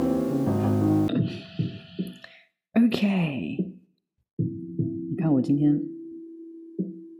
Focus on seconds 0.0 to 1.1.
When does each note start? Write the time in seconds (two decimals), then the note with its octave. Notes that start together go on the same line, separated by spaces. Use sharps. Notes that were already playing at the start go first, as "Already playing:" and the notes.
Already playing: D#2 E3 C4
0.10 D#2
0.28 C#3
0.46 G#1
0.64 G#1
0.81 D#3